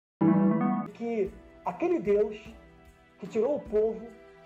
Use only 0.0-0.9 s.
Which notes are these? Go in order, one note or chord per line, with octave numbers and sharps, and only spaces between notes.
E3 G3
A3
G3
A3
B3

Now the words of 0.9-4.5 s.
que aquele Deus que tirou o povo